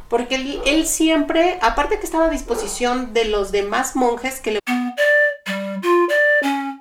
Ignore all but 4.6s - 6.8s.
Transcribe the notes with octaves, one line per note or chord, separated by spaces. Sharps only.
B3
D5
G3
F4
D5
C#4